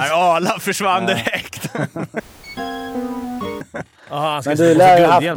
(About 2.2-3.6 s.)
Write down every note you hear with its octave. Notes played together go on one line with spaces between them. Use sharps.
C#7
C4 A#4 F5 G#6
B3
G#3 D4 A#4 C#6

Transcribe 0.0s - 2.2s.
det- Arla försvann direkt.